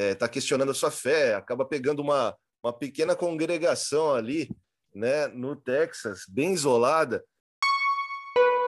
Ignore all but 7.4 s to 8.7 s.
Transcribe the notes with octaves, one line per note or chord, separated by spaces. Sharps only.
C#6
B4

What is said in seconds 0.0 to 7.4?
é, tá questionando a sua fé, acaba pegando uma, uma pequena congregação ali, né, no Texas, bem isolada,